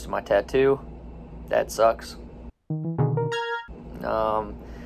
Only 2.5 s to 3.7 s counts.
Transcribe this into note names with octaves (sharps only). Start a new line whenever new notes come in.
D#3
E3
B2 D3 D#3 G#4
A#4
A#5 F6 G#6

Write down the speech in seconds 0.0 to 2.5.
to my tattoo. That sucks.